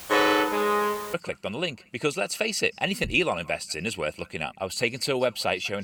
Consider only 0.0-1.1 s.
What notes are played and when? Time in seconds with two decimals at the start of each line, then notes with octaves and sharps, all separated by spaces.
0.10 G#2 F#3 A4 B4
0.51 G#3